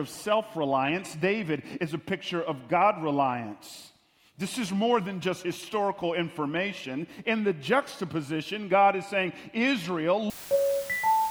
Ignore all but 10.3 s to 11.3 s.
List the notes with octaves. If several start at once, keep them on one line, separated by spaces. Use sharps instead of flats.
C#5
B6
A5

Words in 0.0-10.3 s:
of self reliance. David is a picture of God reliance. This is more than just historical information. In the juxtaposition, God is saying, Israel,